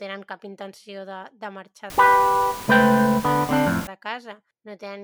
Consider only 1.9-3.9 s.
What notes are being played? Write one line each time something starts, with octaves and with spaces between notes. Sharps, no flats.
G4 B4
C#2 A3 B4 C5 G5
D3 B3
D3 C4 D4
F2 A2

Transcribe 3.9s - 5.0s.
de casa. No tenen